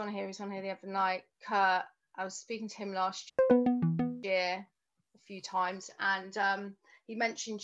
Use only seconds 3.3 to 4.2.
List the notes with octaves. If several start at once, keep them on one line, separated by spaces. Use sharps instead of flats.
C5
B3 B4
B3
E3
B3